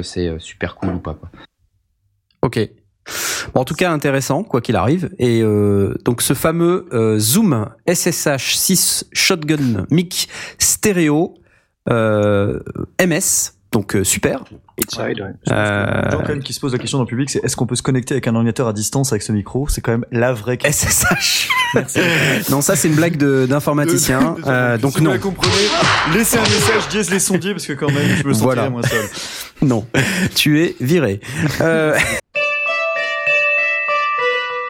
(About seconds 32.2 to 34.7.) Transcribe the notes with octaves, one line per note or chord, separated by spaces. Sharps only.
D5 E7
E5 D6
D5 A#6
D5 E7
E5 B6
D5 D6
B4 B6
D6